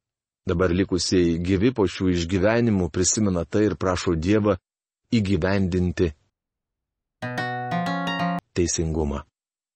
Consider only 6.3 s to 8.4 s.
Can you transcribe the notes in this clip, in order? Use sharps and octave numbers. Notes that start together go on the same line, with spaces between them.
B2
F#4
F3
C#4
A#5
F3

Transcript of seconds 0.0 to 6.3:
Dabar likusieji gyvi po šių išgyvenimų prisimena tai ir prašo Dievą įgyvendinti